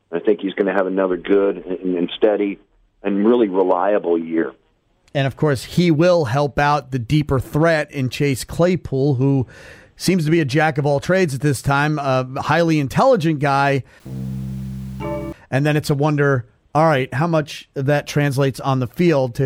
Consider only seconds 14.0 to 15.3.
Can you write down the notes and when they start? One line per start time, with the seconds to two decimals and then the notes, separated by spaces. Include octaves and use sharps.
14.05 C2
15.00 D3 E4 G#4 D5 A5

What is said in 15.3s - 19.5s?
And then it's a wonder, all right, how much that translates on the field to